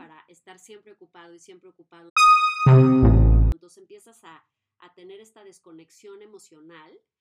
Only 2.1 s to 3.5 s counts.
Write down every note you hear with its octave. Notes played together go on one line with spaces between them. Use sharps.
D#6
C3
A1